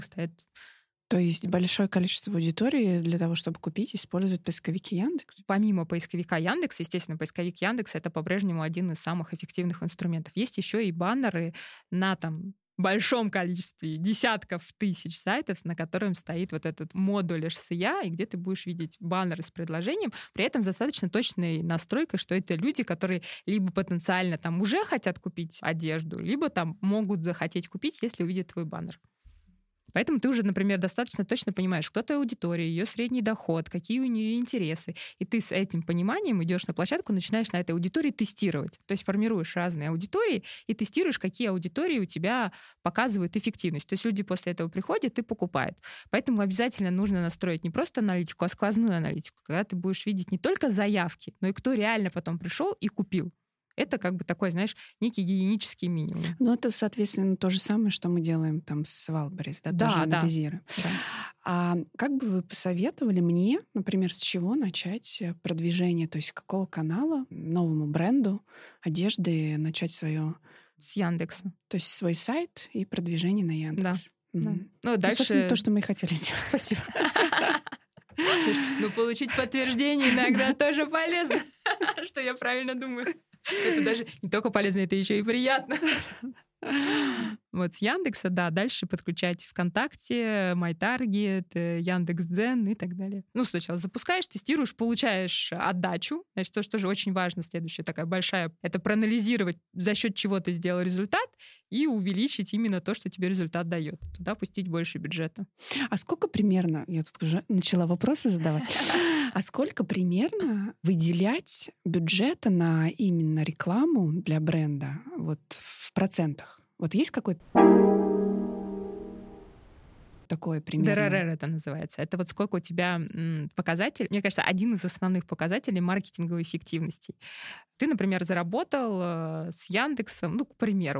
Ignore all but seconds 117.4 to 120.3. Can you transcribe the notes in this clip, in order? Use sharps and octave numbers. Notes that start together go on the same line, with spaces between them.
G3 A#3 D#4 E4 G4 G#4